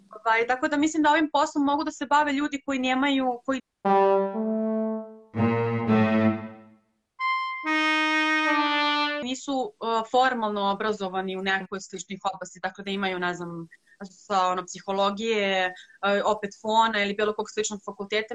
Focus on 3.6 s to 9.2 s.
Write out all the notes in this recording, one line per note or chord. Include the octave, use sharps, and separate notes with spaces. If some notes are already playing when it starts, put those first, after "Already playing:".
G3
A3
A#2
A2 A3
C6
D#4
D4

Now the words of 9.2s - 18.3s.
nisu uh, formalno obrazovani u nekoj sličnih oblasti, dakle da imaju, ne znam, sa ono, psihologije, uh, opet fona ili bilo kog sličnog fakulteta.